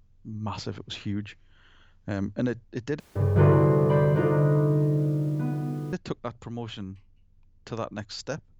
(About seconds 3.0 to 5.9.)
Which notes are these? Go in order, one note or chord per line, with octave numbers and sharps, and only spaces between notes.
G2 C#3
C2 D3 F#4 B4 D5 C6
C5 D5 B5
D3 D4 D#4 F4
B3